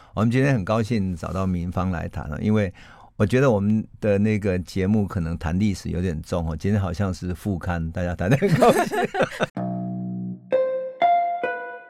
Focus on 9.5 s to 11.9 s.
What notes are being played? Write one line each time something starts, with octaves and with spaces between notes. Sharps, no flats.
B1
C5
F5
B4